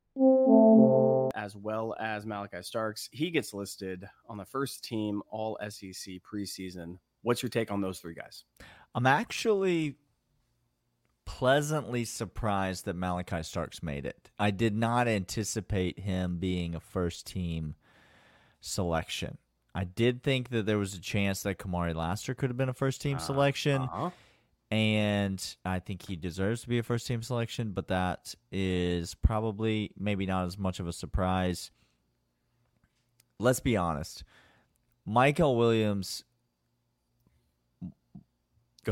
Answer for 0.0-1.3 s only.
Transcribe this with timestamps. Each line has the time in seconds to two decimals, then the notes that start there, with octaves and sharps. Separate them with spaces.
0.19 C4
0.47 A3
0.76 C3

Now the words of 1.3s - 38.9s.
as well as Malaki Starks. He gets listed on the first team All SEC preseason. What's your take on those three guys? I'm actually pleasantly surprised that Malaki Starks made it. I did not anticipate him being a first team selection. I did think that there was a chance that Kamari Lassiter could have been a first team selection, Uh-huh. and I think he deserves to be a first team selection, but that is probably maybe not as much of a surprise. Let's be honest. Mykel Williams Go